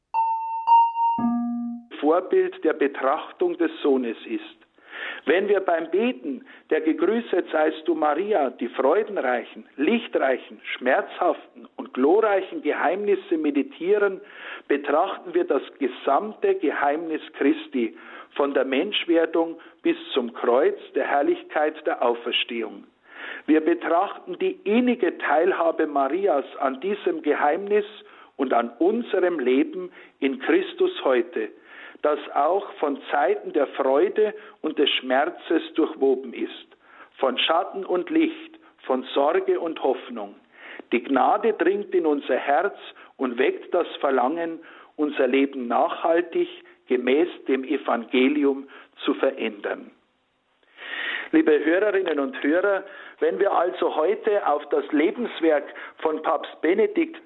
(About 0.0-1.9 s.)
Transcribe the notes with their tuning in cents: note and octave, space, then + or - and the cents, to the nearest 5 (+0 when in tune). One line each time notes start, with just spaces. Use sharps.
A5 +45
A#5 -15
A#3 +35